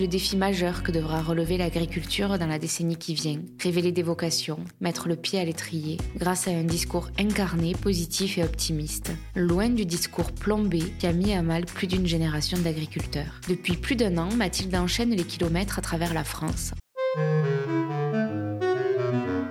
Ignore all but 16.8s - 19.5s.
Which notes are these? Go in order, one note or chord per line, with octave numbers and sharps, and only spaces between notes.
C5
D#3
C#3
E4
D3
A3
G#2
F#4
C3
B2
B3
F#2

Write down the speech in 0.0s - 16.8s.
le défi majeur que devra relever l'agriculture dans la décennie qui vient. Révéler des vocations, mettre le pied à l'étrier, grâce à un discours incarné, positif et optimiste, loin du discours plombé qui a mis à mal plus d'une génération d'agriculteurs. Depuis plus d'un an, Mathilde enchaîne les kilomètres à travers la France.